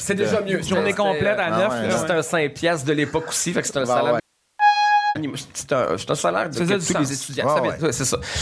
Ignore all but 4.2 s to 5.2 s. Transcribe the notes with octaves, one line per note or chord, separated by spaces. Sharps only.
G#5